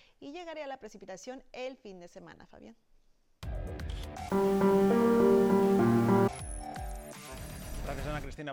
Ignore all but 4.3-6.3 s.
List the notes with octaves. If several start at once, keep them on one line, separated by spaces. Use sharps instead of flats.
G3
G3
A#3
G3
G3
A#2
G3